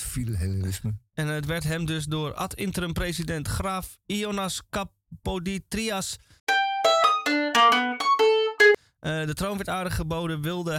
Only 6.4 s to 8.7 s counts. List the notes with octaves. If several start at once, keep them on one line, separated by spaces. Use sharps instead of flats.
G5
E5
D#6
D4
A#3
B3
C#6
A4
G#4